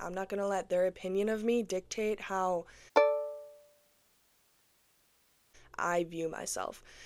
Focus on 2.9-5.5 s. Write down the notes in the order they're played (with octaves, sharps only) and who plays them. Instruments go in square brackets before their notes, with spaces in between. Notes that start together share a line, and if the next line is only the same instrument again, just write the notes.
[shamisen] A4 D5